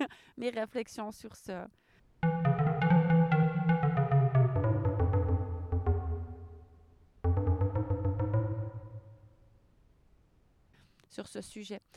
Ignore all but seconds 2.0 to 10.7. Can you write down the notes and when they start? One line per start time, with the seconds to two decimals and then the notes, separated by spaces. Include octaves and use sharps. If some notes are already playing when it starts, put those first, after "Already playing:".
2.23 E3
2.45 C#3
2.59 D3
2.67 D#3
2.82 E3
2.90 F3
2.96 E3
3.10 E3
3.32 D#3
3.43 E3
3.55 F3
3.69 E3
3.83 D3
3.97 C#3
4.12 C#3
4.20 C3
4.35 C3
4.41 B2
4.56 G2
4.64 A2
4.70 G#2
4.85 G2
5.00 F2
5.13 G2
5.29 F2
5.72 F2
5.87 E2
7.24 F2
7.37 G2
7.47 F#2
7.61 G2
7.75 G#2
7.90 G2
8.05 G2
8.20 G#2
8.34 A2